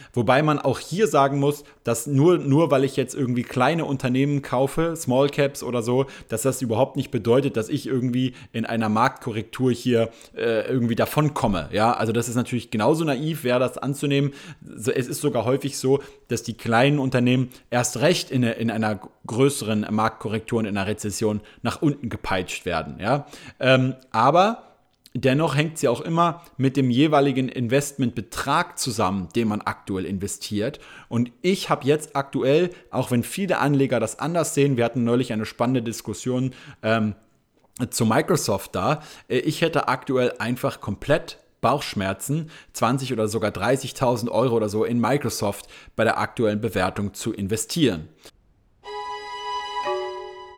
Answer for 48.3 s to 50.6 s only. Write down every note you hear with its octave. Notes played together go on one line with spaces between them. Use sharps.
G#4 B5
F#4 D5 G#5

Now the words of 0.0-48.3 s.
Wobei man auch hier sagen muss, dass nur, nur weil ich jetzt irgendwie kleine Unternehmen kaufe, Small Caps oder so, dass das überhaupt nicht bedeutet, dass ich irgendwie in einer Marktkorrektur hier äh, irgendwie davon komme. Ja, also das ist natürlich genauso naiv, wäre das anzunehmen. Es ist sogar häufig so, dass die kleinen Unternehmen erst recht in, in einer größeren Marktkorrektur und in einer Rezession nach unten gepeitscht werden. Ja, ähm, aber Dennoch hängt sie auch immer mit dem jeweiligen Investmentbetrag zusammen, den man aktuell investiert. Und ich habe jetzt aktuell, auch wenn viele Anleger das anders sehen, wir hatten neulich eine spannende Diskussion ähm, zu Microsoft da, äh, ich hätte aktuell einfach komplett Bauchschmerzen, 20 oder sogar 30.000 Euro oder so in Microsoft bei der aktuellen Bewertung zu investieren.